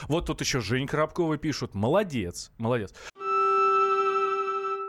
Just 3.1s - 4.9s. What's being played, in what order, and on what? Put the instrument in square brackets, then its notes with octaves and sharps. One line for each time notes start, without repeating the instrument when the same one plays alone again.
[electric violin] G4 E6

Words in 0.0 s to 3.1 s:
Вот тут еще Жень Коробкова пишут. Молодец, молодец.